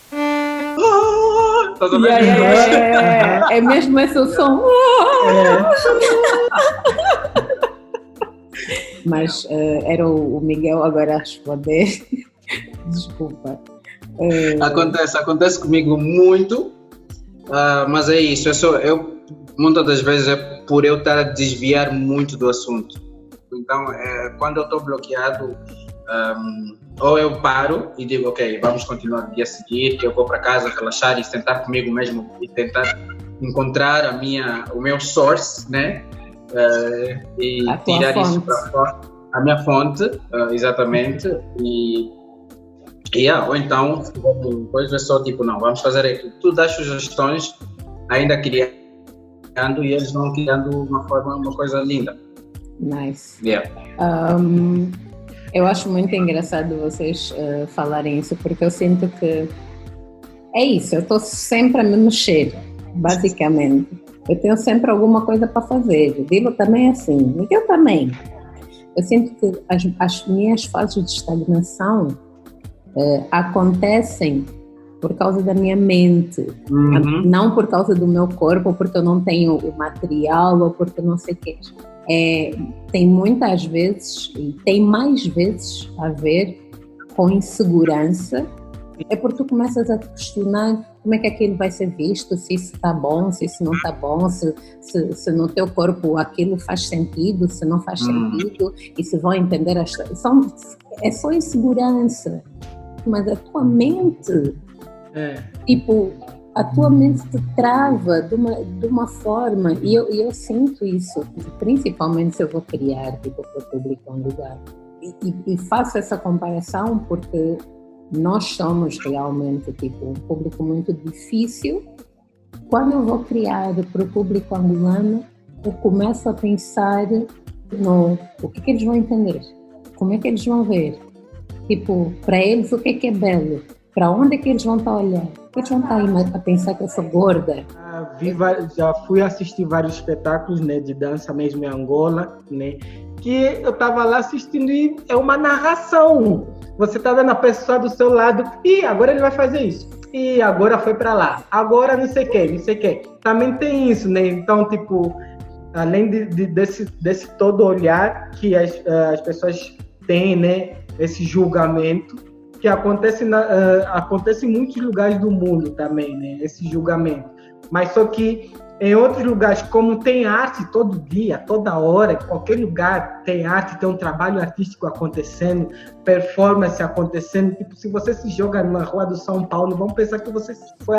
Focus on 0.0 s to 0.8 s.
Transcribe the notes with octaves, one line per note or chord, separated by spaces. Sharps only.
D4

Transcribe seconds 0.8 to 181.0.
"Ah", Estás a ver? Yeah, yeah, yeah, yeah. É mesmo esse o som. É, Mas uh, era o Miguel agora a responder. Desculpa. Uh... Acontece, acontece comigo muito, uh, mas é isso. Eu, sou, eu muitas das vezes é por eu estar a desviar muito do assunto. Então, é, quando eu estou bloqueado, um, ou eu paro e digo, ok, vamos continuar no dia seguinte, que eu vou para casa relaxar e sentar comigo mesmo e tentar encontrar a minha, o meu source, né? Uh, e tirar isso para fora, a minha fonte, uh, exatamente, e yeah, ou então depois é só tipo, não, vamos fazer aquilo. Tu dás sugestões, ainda criando, e eles vão criando uma forma, uma coisa linda. Nice. Yeah. Um, eu acho muito engraçado vocês uh, falarem isso, porque eu sinto que é isso, eu estou sempre a me mexer, basicamente. Eu tenho sempre alguma coisa para fazer. O Dilo também é assim, Miguel também. Eu sinto que as, as minhas fases de estagnação uh, acontecem por causa da minha mente, uhum. não por causa do meu corpo, porque eu não tenho o material ou porque não sei o quê é, tem muitas vezes, e tem mais vezes a ver com insegurança, é porque tu começas a te questionar como é que aquilo vai ser visto, se isso está bom, se isso não está bom, se, se, se, no teu corpo aquilo faz sentido, se não faz hum. sentido, e se vão entender as são É só insegurança, mas a tua mente, é. tipo, a tua mente te trava de uma, de uma forma, e eu, eu sinto isso, principalmente se eu vou criar tipo, para o público um lugar. E, e, faço essa comparação porque nós somos realmente tipo, um público muito difícil. Quando eu vou criar para o público angolano, eu começo a pensar no o que, que eles vão entender, como é que eles vão ver. Tipo, para eles, o que é que é belo? Para onde é que eles vão estar a olhar? Eles vão estar aí a pensar que eu sou gorda. Ah, vi, já fui assistir vários espetáculos né, de dança mesmo em Angola, né? Que eu estava lá assistindo e é uma narração. Você está vendo a pessoa do seu lado e agora ele vai fazer isso. E agora foi para lá. Agora não sei o que, não sei o que. Também tem isso, né? Então, tipo, além de, de, desse, desse todo olhar que as, as pessoas têm, né? Esse julgamento, que acontece, na, uh, acontece em muitos lugares do mundo também, né? Esse julgamento. Mas só que em outros lugares, como tem arte todo dia, toda hora, em qualquer lugar tem arte, tem um trabalho artístico acontecendo, performance acontecendo. Tipo, se você se joga na rua do São Paulo, vão pensar que você foi